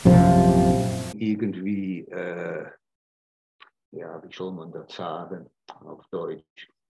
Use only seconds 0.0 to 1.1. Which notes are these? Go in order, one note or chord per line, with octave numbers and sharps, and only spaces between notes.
A#1 F#2 C3 F3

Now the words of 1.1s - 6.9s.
irgendwie, äh, ja, wie soll man das sagen auf Deutsch,